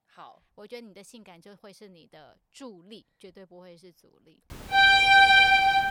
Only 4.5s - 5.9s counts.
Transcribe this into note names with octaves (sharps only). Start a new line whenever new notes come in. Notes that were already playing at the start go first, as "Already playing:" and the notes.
G5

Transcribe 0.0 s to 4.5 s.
好，我觉得你的性感就会是你的助力，绝对不会是阻力。